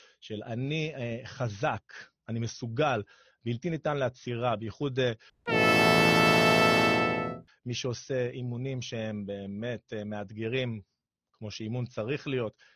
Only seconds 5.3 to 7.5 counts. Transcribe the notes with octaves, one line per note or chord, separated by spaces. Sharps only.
A1 E2 B2 F3 A4 E5